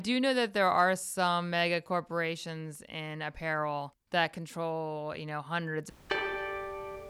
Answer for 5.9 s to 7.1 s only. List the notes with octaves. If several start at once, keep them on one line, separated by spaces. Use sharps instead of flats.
G4 A4 D5